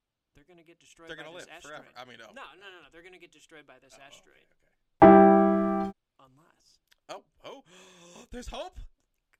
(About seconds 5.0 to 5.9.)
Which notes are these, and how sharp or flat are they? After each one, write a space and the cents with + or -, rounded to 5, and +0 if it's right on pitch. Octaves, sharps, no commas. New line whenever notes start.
G3 +0 E4 -5 G4 +0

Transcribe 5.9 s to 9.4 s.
unless Oh, oh, there's hope.